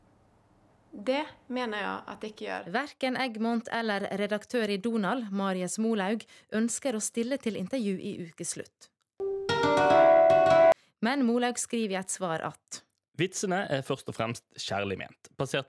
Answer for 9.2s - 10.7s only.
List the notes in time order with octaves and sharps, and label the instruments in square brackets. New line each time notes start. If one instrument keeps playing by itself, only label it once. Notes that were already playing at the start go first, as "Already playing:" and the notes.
Already playing: [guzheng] G4
A#4
D4
F#4
E4
F#4
E4 F#4